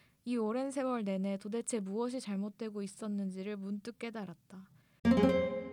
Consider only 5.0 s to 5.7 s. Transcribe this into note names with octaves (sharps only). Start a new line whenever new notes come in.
A#3
C4
G#3
C4
C5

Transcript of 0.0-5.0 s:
이 오랜 세월 내내 도대체 무엇이 잘못되고 있었는지를 문득 깨달았다.